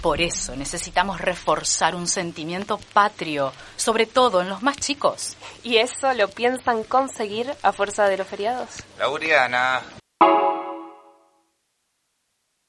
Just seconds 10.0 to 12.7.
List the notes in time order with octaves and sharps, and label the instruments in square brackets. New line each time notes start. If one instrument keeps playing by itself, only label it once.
[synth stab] E4 F#4 G#4 C#5